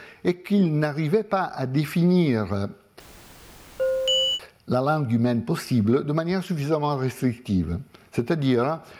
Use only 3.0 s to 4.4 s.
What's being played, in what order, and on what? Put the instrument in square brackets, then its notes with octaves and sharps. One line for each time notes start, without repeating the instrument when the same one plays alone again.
[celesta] C5
[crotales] F#7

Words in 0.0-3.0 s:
est qu'il n'arrivait pas à définir